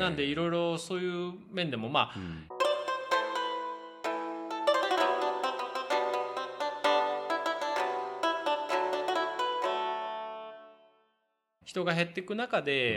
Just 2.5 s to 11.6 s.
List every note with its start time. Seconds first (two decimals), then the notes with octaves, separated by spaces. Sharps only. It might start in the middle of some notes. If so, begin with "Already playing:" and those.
Already playing: B2 F#3 B3
2.60 C5
2.65 D5
2.88 C5
3.11 E3 A3 C5
3.35 B4
4.04 E3 A3
4.51 A4
4.67 D5
4.74 C5
4.83 G4
4.91 F#4
4.97 C3 F#3 B3 E4
5.21 D4
5.44 C4
5.59 B3
5.75 C4
5.90 B2 G3 B3 D4
6.13 B3
6.37 C4
6.60 D4
6.84 D3 G3 B3 D4
7.30 E4
7.46 E4
7.61 D4
7.76 C3 F#3 B3
8.23 E4
8.46 D4
8.69 D3 F#3 A3 E4
8.93 D4
9.08 F#4
9.15 E4
9.39 B4
9.62 D3 F#3 A3